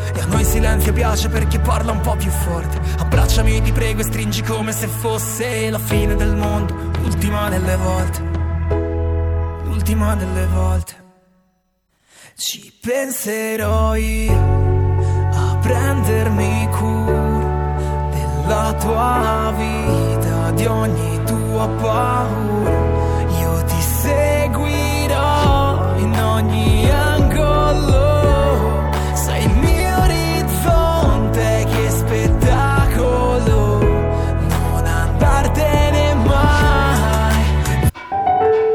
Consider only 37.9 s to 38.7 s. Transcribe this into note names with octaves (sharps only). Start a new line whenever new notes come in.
G5
F#5
A4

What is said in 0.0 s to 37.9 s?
E a noi il silenzio piace perché parla un po' più forte. Abbracciami, ti prego, e stringi come se fosse la fine del mondo. L'ultima delle volte. L'ultima delle volte. Ci penserò io a prendermi cura la tua vita, di ogni tua paura. Io ti seguirò in ogni angolo.